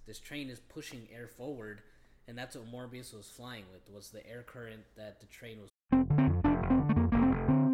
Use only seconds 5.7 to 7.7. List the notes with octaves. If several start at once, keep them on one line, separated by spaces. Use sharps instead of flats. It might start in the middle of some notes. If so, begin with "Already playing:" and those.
F1 C4
D3
C4
F2
F1 D4
F1
C4
D3
A3
F2 A#3
F1 A#3
C4
F1
D3 C4